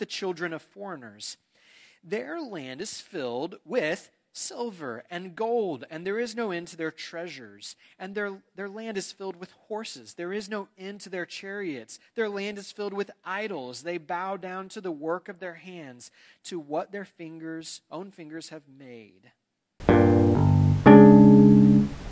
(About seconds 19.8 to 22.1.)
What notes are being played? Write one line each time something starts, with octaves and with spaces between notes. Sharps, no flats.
G2 A#2
G1
C#3 G#3 D4